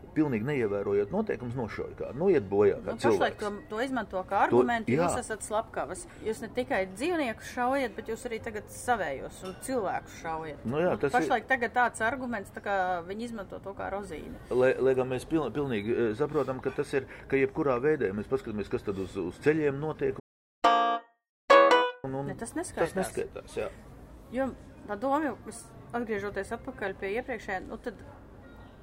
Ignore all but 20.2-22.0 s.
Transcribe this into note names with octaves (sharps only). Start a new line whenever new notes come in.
D3 F3 A#3
E3 G#3 B3 C#5
B4